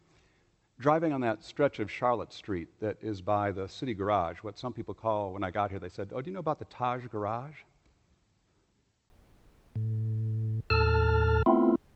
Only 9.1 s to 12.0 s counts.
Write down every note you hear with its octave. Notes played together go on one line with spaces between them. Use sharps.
A2
D#2 A2 A4 A5 F6
A3 B3 C4 E4 F4